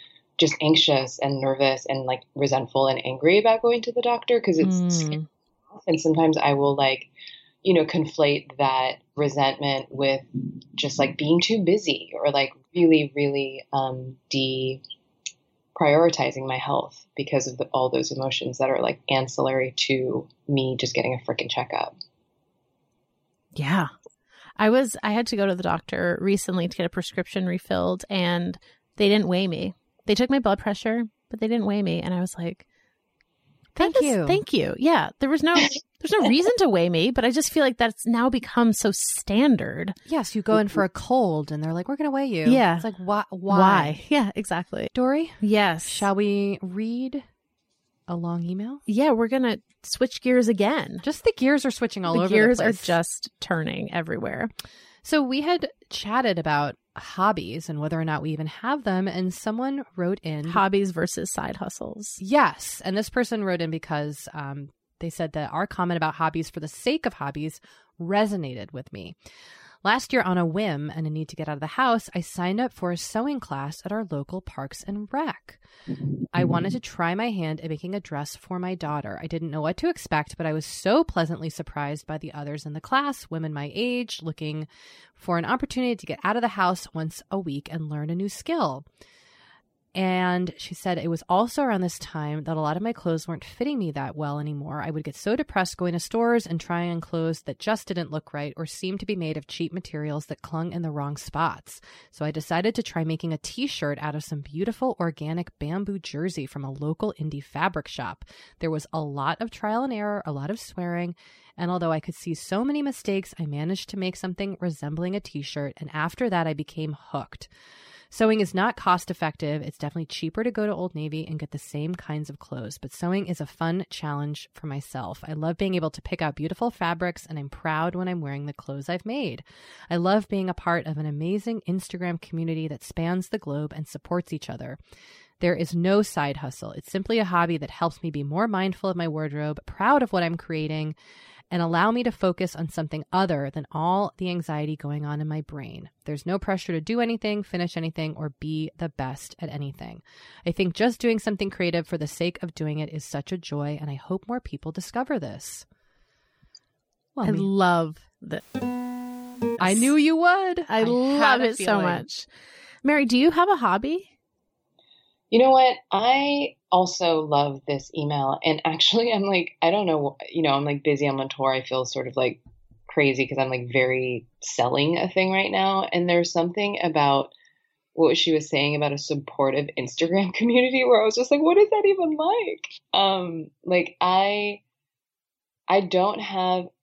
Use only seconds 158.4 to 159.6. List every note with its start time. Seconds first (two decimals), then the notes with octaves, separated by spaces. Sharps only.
158.55 C4
158.62 B3
159.42 A#3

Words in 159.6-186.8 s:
I knew you would. I, had love it so much. Mary, do you have a hobby? You know what? I also love this email. And actually, I'm like, I don't know, you know, I'm like busy. I'm on tour. I feel sort of like crazy because I'm like very selling a thing right now. And there's something about what she was saying about a supportive Instagram community where I was just like, what is that even like? Um, like I, I don't have,